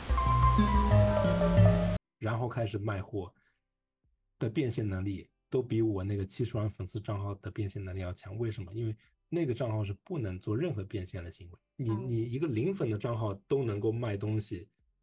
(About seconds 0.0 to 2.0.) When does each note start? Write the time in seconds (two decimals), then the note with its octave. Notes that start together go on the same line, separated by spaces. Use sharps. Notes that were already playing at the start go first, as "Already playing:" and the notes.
0.10 B1
0.17 C6
0.26 B2
0.43 B1 C6
0.58 G#3
0.67 B5
0.75 B1
0.91 G#2 D#5
1.08 G#1
1.17 D5
1.24 F3
1.41 G#1 D5
1.57 G#2
1.65 D#5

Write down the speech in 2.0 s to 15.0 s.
然后开始卖货的变现能力，都比我那个七十万粉丝账号的变现能力要强。为什么？因为那个账号是不能做任何变现的行为。你你一个零粉的账号都能够卖东西，